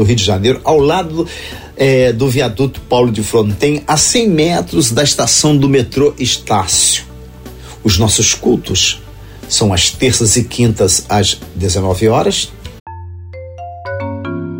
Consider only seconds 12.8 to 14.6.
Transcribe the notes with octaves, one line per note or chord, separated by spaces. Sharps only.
F2
C5
F5
G2 C#5 F#6
A#3 C#4 A#5
E3 B3 C#4 F4